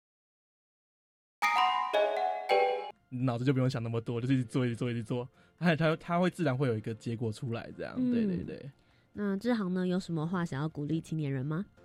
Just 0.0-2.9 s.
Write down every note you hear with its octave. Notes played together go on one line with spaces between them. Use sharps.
G#5 A#5 D#6 A#6 C7 D7
F#5 B5 C6
G#4 C#5 D#5 E5 G#5
F#5
G4 G#4 B4 D5 G5 G#5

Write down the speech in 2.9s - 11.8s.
你脑子就不用想那么多，就是一直做，一直做，一直做，他他他会自然会有一个结果出来，这样。对对对。那志航呢，有什么话想要鼓励青年人吗？